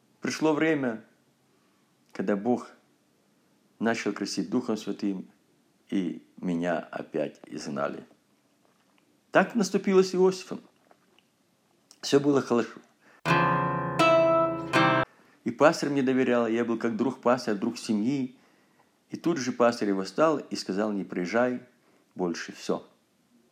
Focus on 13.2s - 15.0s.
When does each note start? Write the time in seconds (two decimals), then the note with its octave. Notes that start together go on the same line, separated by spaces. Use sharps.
13.25 E2 C#3 F3
13.99 E4 E5
14.73 C3 D#3 G3 C4 E4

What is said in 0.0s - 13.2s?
пришло время, когда Бог начал красить Духом Святым, и меня опять изгнали. Так наступило с Иосифом. Все было хорошо.